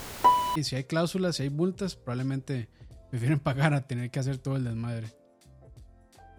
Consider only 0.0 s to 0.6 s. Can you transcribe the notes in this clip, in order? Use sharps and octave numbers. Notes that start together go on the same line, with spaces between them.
B5